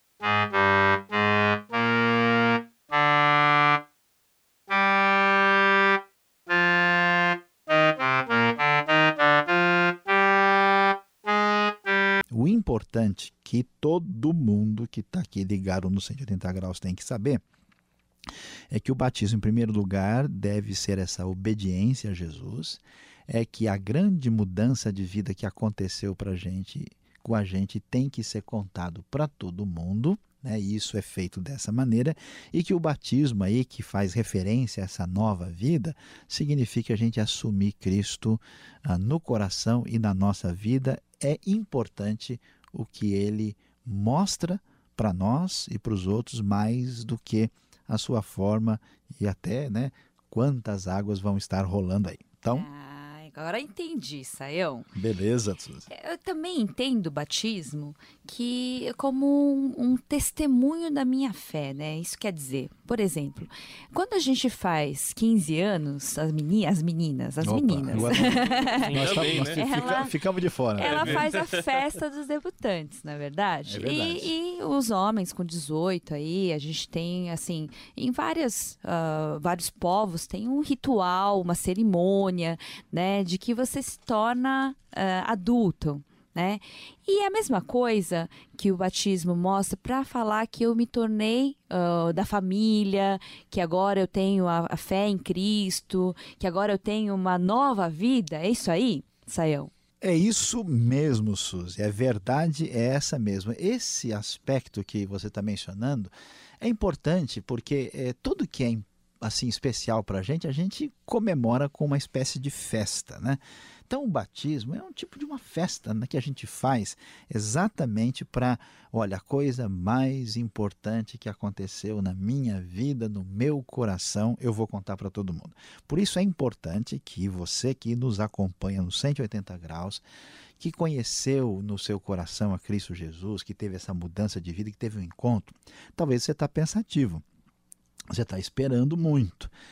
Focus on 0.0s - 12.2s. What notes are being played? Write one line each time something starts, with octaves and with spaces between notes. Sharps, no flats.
G#2 G#3
G2 G3
G#2 G#3
A#2 A#3
D3 D4
G3 G4
F3 F4
D#3 D#4
C3 C4
A#2 A#3
D3 D4
D#3 D#4
D3 D4
F3 F4
G3 G4
G#3 G#4
G3 G4